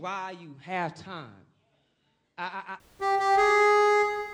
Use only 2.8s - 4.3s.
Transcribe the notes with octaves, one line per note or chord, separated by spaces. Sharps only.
G4
G4
G#4